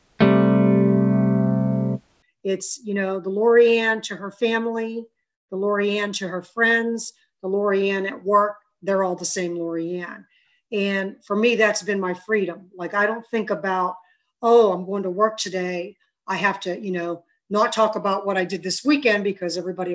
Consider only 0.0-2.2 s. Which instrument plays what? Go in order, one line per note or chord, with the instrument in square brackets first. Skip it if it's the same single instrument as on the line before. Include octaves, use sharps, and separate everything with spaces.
[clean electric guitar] C3 G3 A3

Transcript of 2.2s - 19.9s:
It's, you know, the Lorianne to her family, the Lorianne to her friends, the Lorianne at work, they're all the same Lorianne. And for me, that's been my freedom. Like I don't think about, oh, I'm going to work today. I have to, you know, not talk about what I did this weekend because everybody